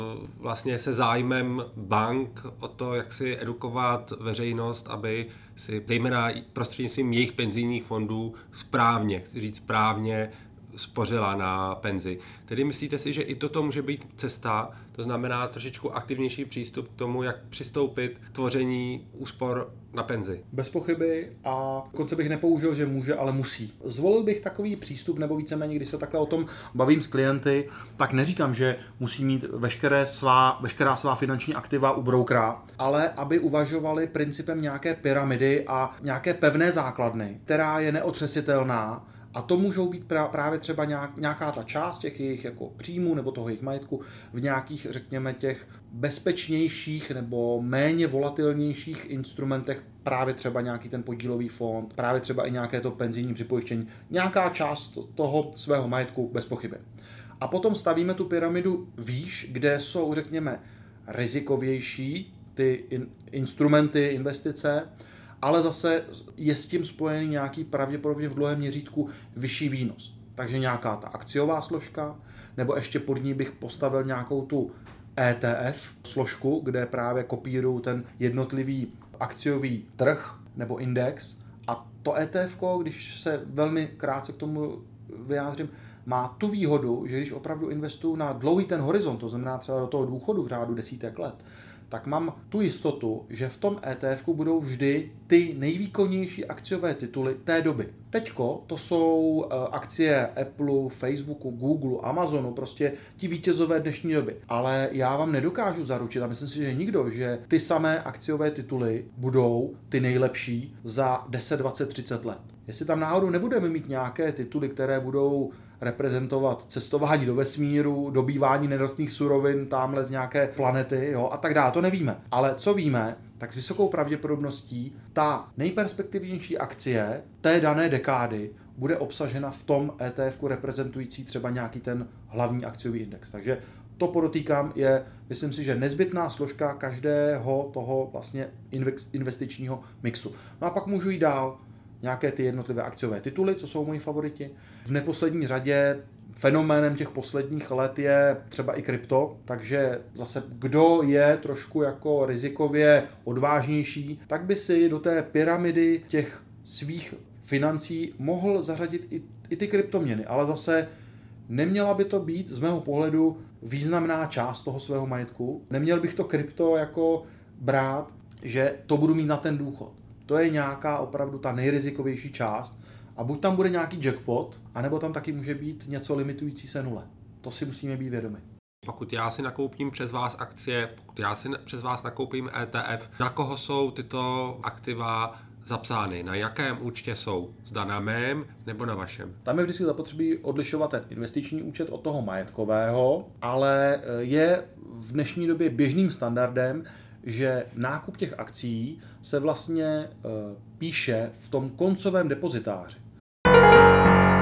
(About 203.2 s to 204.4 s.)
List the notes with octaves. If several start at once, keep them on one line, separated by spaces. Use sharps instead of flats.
F#1 B4
A#4
G#4
F#2 A#4
F#1